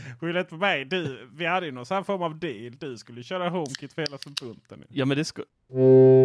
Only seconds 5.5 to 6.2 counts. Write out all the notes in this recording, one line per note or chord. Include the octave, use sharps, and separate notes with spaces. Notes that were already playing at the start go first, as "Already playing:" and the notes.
C3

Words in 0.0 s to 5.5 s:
skyll inte på mig. Du, vi hade ju någon sån här form av deal. Du skulle köra HomeKit för hela förbunten. Ja, men det ska...